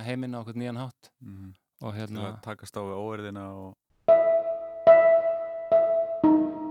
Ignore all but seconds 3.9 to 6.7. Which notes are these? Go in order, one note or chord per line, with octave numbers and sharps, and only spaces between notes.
E5
E5
E5
D#4